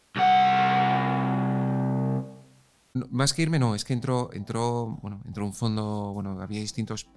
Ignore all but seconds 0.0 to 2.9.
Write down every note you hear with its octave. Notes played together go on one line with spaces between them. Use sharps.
C2 F#5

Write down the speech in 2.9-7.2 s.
más que irme, no, es que entró, entró, bueno, entró un fondo, bueno, había distintas